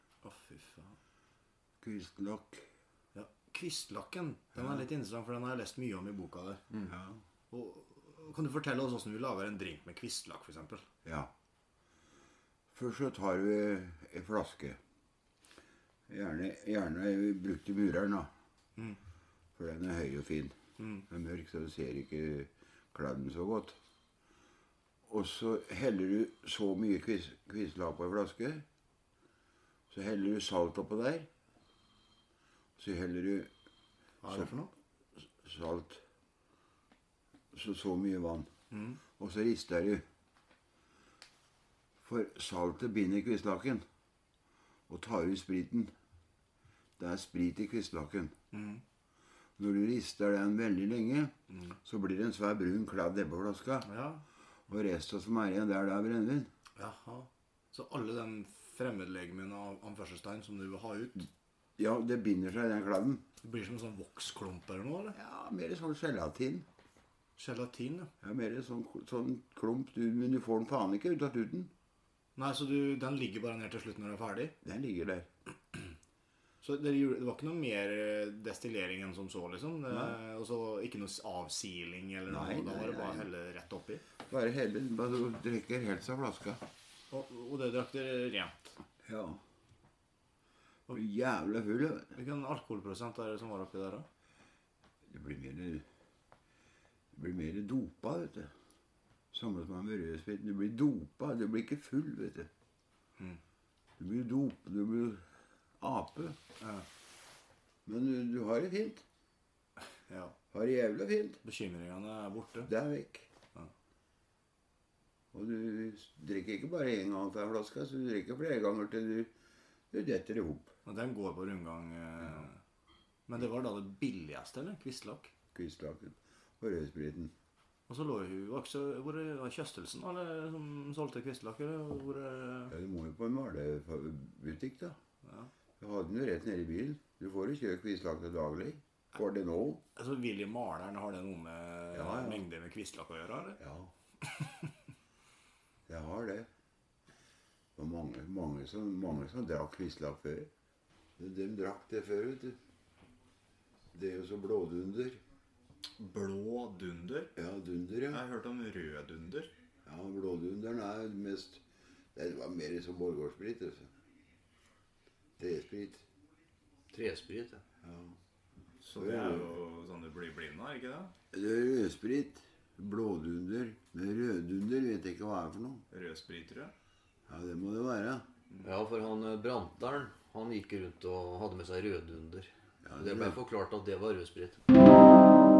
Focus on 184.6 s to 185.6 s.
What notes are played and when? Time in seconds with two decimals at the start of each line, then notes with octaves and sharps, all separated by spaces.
184.69 C4
184.75 E4
184.80 G3
184.86 D#4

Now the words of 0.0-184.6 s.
Å, fy faen. Kvistlokk. Ja, Kvistlakken den er litt interessant, for den har jeg lest mye om i boka der. Ja. Og, kan du fortelle oss hvordan vi lager en drink med kvistlakk, f.eks.? ja. Først så tar vi ei flaske. Gjerne, gjerne brukt i mureren, da. Mm. For den er høy og fin. Mm. Den er mørk, så du ser ikke kladden så godt. Og så heller du så mye kvis, kvistlakk på ei flaske. Så heller du salt oppå der. Så heller du Hva er det for noe? salt. Så så mye vann. Mm. Og så rister du. For saltet binder kvistlaken. Og tar ut spriten. Det er sprit i kvistlaken. Mm. Når du rister den veldig lenge, så blir det en svær brun kladd nedpå flaska. Ja. Og resten som er igjen der, det er brennevin. Jaha. Så alle den fremmedlegemen av anførselstegn som du vil ha ut, Ja, det binder seg i den kladden. det blir som en sånn voksklump eller noe? eller? Ja, mer sånn gelatin. Gelatin, ja. Ja, mer sånn, sånn klump. Du, men du får den faen ikke ut av tuten. Nei, så du, den ligger bare ned til slutt når den er ferdig? Den ligger der. Så det, det var ikke noe mer eh, destillering enn som så, liksom? Og så ikke noe avsiling eller noe? Nei, da var det bare å helle rett oppi? Bare hele, bare du drikker helt seg flaska. Og, og det drakk dere rent? Ja. Og jævla full. Hvilken alkoholprosent er det som var oppi der, da? Det blir mer Det blir mer dopa, vet du. Samme som med rødsprit. Du blir dopa. Du blir ikke full, vet du. Mm. Du blir dop. Du blir ape. Ja. Men du, du har det fint. ja. Har det jævla fint. Bekymringene er borte. Det er vekk. Ja. Og du drikker ikke bare én gang fra flaska, så du drikker flere ganger til du, du detter i hop. Den går på rundgang. Eh, Men det var da det billigste, eller? Kvistlakk? Kvistlaken og rødspriten. Og så lå hun var ikke Kjøstelsen eller, som solgte kvistlakk? Hvor Ja, du må jo på en malebutikk, da. ja. Du hadde den jo rett nede i byen. Du får jo kjøpt kvistlake daglig. Får det nå? Altså, Willy Maleren, har det noe med Ja, ja. mengde med kvistlakk å gjøre? eller? Ja. det har det. Det var mange, mange, som, mange som drakk kvistlakk før. De, de drakk det før, vet du. Det er jo så blådunder. Blå dunder? Ja, dunder, ja. Jeg har hørt om rød dunder. Ja, blådunderen er mest Det var mer som borgårdssprit. Altså. Tresprit. Tresprit, ja. Ja. Så det er jo sånn du blir blind av, ikke det? Det er rødsprit, blådunder. Men røddunder vet jeg ikke hva er for noe. Rødspritere. Ja, det må det være. Ja, for han eh, Branteren han gikk rundt og hadde med seg røddunder. Ja, det ble forklart at det var rødsprit.